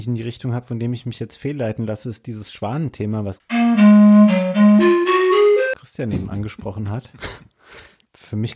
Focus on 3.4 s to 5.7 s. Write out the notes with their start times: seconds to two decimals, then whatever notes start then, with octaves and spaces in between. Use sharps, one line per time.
3.51 A#3
3.77 G#3
4.28 F#3
4.54 G#3
4.80 F4
5.06 F#4
5.32 G#4
5.58 C5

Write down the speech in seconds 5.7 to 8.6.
Christian eben angesprochen hat. Für mich